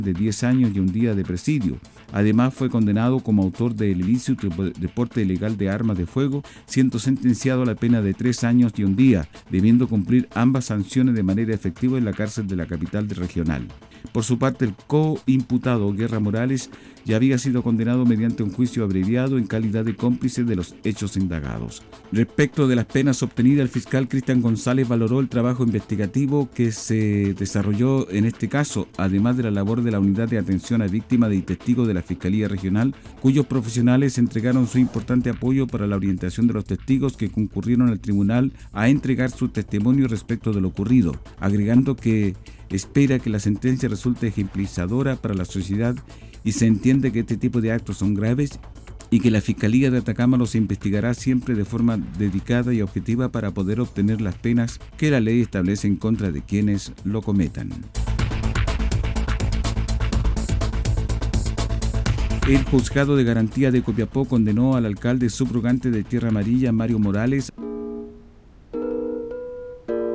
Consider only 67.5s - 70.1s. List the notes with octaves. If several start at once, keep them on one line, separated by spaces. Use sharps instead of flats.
A#3 D4 G#4
B3 D#4 G#4 A#4
B4
A#4
B4
A#3 F4 G#4 A#4 D5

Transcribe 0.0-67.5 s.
de 10 años y un día de presidio. Además fue condenado como autor del ilícito deporte ilegal de armas de fuego, siendo sentenciado a la pena de 3 años y un día, debiendo cumplir ambas sanciones de manera efectiva en la cárcel de la capital regional. Por su parte, el co-imputado Guerra Morales ya había sido condenado mediante un juicio abreviado en calidad de cómplice de los hechos indagados. Respecto de las penas obtenidas, el fiscal Cristian González valoró el trabajo investigativo que se desarrolló en este caso, además de la labor de la Unidad de Atención a Víctimas y Testigos de la Fiscalía Regional, cuyos profesionales entregaron su importante apoyo para la orientación de los testigos que concurrieron al tribunal a entregar su testimonio respecto de lo ocurrido, agregando que espera que la sentencia resulte ejemplizadora para la sociedad y se entiende que este tipo de actos son graves y que la Fiscalía de Atacama los investigará siempre de forma dedicada y objetiva para poder obtener las penas que la ley establece en contra de quienes lo cometan. El juzgado de garantía de Copiapó condenó al alcalde subrogante de Tierra Amarilla, Mario Morales,